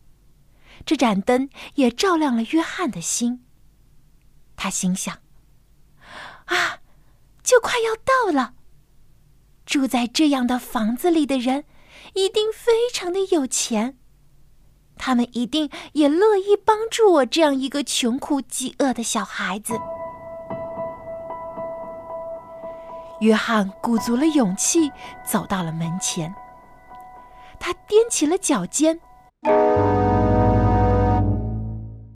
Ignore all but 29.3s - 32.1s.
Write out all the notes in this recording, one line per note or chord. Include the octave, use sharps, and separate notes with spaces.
B3 D#4 G#4 D#5 A5
A1 G2